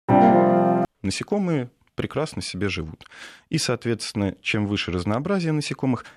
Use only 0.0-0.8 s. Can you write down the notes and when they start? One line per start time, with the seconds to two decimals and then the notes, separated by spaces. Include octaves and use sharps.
0.09 C3 G3 C4 D4 F4
0.20 A#3
0.32 F3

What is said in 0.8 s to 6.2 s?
насекомые прекрасно себе живут. И, соответственно, чем выше разнообразие насекомых,